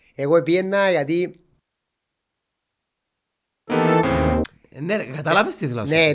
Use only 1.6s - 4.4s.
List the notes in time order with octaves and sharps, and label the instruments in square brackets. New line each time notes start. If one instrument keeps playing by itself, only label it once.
[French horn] D#3 [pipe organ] E3 A4 [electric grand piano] A#3 B3 G4
[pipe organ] D#2 [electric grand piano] A2 C#3 E3 [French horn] C4